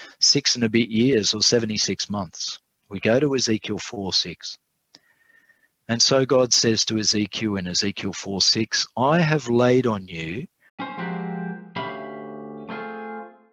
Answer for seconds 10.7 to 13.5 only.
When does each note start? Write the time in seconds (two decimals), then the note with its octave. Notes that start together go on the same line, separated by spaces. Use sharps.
10.80 C#4 C5
10.97 F3 G#3 A#3 C4 F#4 G4
11.76 D2 C#4 G4 E5 F5 B5
12.69 A3 C4 F4 G#4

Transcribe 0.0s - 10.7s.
six and a bit years or 76 months. We go to Ezekiel 4 6. And so God says to Ezekiel in Ezekiel 4 6, I have laid on you